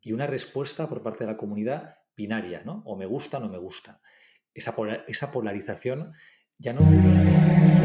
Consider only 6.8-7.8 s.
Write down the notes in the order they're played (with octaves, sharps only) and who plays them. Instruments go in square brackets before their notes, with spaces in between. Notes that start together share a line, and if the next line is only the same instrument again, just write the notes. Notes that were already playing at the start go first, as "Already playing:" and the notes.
Already playing: [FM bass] F#2 [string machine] D#3 F#3
[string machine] F3